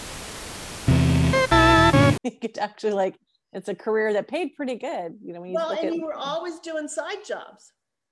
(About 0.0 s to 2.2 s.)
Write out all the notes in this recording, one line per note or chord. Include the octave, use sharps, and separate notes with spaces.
E2 C3
C5
B1 E4 A5
E1
G2 A#2 D3 C#4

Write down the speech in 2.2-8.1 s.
you could actually like it's a career that paid pretty good. You know, when you well, and at, you were always doing side jobs,